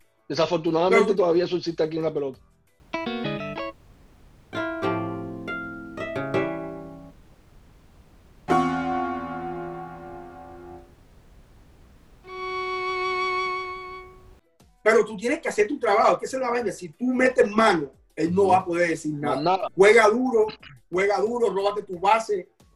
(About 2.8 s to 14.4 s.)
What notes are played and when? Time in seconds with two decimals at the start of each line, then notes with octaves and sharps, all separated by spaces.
2.94 E4
3.06 A#3 B3 F#4
3.24 D3 G#3 E4 G#4 D5 D#5
3.38 G2 D3 E5
3.56 E4 A4 C#5
4.53 E4 F4 G5
4.82 A2 F3 C4 G4
5.48 F5
5.97 D#5 E5
6.16 C#3
6.34 E3 G3 C#4 E5
8.48 E2 C4 F4 F#5 C#6
12.30 F#4 C#6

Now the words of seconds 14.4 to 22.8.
Pero tú tienes que hacer tu trabajo, que se la vaina. Si tú metes mano, él no va a poder decir nada. Juega duro, juega duro, róbate tu base,